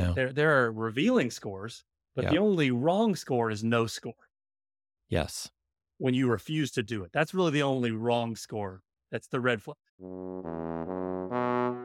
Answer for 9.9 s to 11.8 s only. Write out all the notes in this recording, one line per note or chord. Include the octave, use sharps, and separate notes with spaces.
F#2
E2
F#2
B2